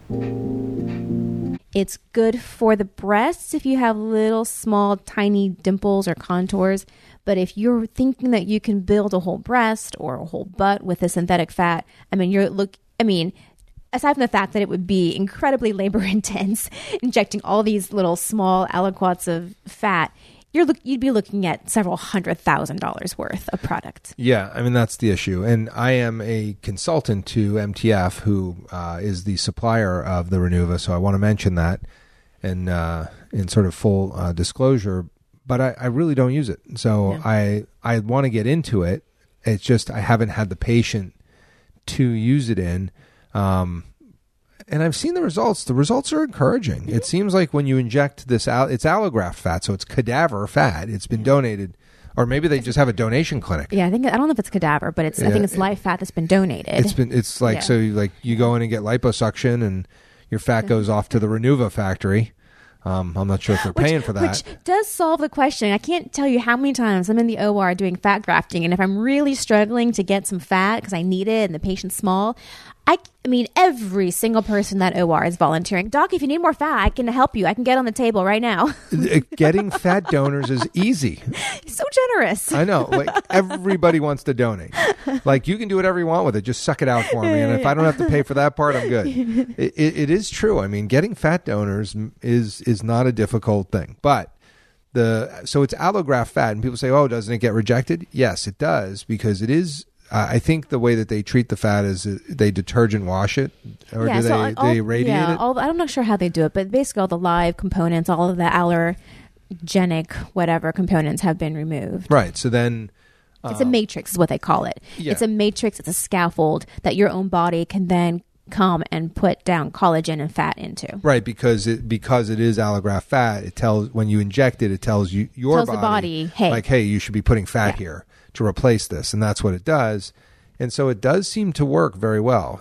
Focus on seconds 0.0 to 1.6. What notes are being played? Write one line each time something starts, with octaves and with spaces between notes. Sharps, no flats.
A#2 G#3 C4 G4 A#4
A#2 G#3 C4 G4 A#4
A#2 F3 A#3 F4
A#2 F3 A#3 F4
F3 C4 F4